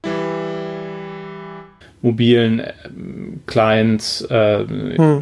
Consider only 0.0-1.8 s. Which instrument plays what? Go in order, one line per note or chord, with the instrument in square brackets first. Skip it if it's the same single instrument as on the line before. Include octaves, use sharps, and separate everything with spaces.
[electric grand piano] E3 G3 E4